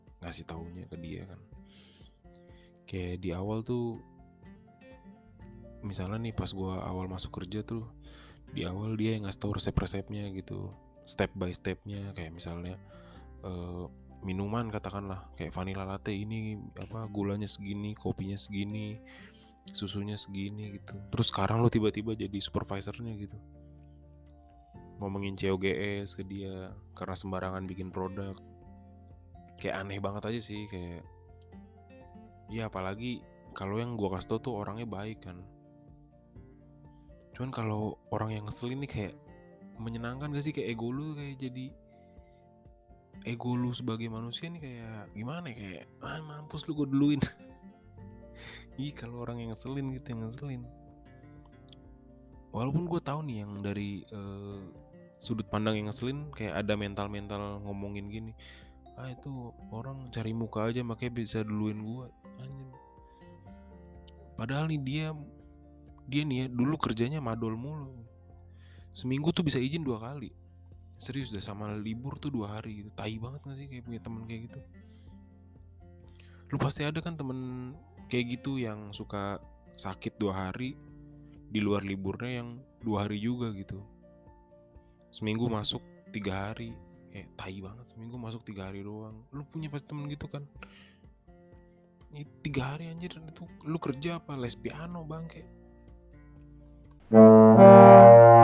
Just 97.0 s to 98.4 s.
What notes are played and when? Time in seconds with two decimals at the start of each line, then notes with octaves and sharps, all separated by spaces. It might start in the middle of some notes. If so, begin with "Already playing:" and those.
97.13 A2 A3
97.55 A#2 G3